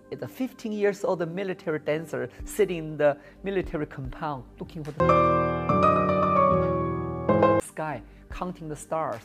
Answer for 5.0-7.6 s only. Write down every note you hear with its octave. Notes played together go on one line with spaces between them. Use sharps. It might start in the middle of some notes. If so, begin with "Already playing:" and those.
Already playing: E2 B2 C5 C6
D5 D6
F#2 D3 D5 D6
D#5 D#6
D#5 D#6
D5 D6
D5 D6
C#5 C#6
E2 B2
G#2 E3 C5 C6
C5 C6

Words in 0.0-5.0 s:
It's a 15 years old military dancer sitting in the military compound looking for the